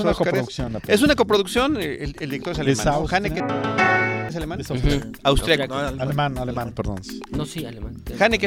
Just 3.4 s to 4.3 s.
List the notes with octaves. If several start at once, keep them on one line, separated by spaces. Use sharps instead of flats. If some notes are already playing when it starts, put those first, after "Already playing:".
Already playing: A2 C#3 B3
A3
A3
A2 F#4 A4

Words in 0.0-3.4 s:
una Óscares. coproducción. la Es una coproducción, el, el director es alemán. ¿no? Haneke